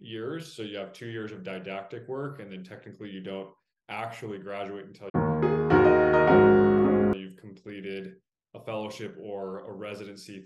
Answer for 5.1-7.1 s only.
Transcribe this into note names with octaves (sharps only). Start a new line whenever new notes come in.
D#2 D#3 A#3
G#4
D#2 D#3 A#3 F#4 A#4
A#4 D#5
A#4 D#5
A#1 G#2 G#3 C#4 F#4 A#4
F#4
G#2 G#3 C#4 G#4